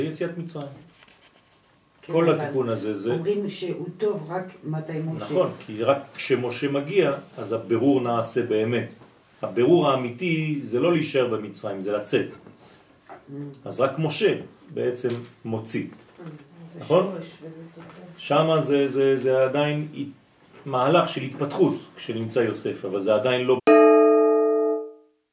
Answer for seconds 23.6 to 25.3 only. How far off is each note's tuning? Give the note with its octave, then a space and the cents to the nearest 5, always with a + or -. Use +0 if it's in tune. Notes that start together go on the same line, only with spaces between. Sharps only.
D#4 -30 A4 +0 E5 +25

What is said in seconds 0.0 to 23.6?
יציאת מצרים. כן, כל התיקון הזה זה... אומרים שהוא טוב רק מתי משה. נכון, כי רק כשמשה מגיע, אז הבירור נעשה באמת. הבירור האמיתי זה לא להישאר במצרים, זה לצאת. Mm. אז רק משה בעצם מוציא. זה נכון? שמה זה, זה, זה עדיין מהלך של התפתחות כשנמצא יוסף, אבל זה עדיין לא